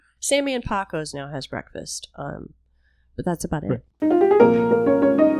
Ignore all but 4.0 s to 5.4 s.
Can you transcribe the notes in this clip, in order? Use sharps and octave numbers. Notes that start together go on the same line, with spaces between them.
D#4
F4
G4
G#4
C2 A#2 F3 A#3 A#4
A#3 A#4
C#4 C#5
C#4 C#5
D#4 D#5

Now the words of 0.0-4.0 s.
Sammy and Paco's now has breakfast. Um, but that's about it.